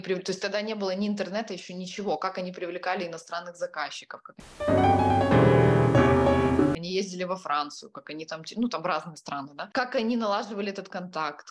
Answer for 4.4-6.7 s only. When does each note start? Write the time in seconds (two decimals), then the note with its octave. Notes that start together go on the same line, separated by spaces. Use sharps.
4.60 D5
4.68 G1 F2 C#3 F#3 D#5
4.78 F#5
4.84 G5
4.99 G#5
5.10 G5
5.21 C#5
5.31 E1 D2 C#3 E3 G3 C5
5.94 F1 E2 C3 C#5
6.26 C#5
6.59 D3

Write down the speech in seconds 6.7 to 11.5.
они ездили во Францию, как они там... Ну, там разные страны, да? Как они налаживали этот контакт.